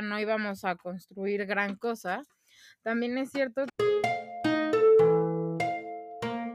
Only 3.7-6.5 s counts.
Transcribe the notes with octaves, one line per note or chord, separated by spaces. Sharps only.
G#4
F5
D#4
A4
E3
F5
A#3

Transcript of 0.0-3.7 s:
no íbamos a construir gran cosa. También es cierto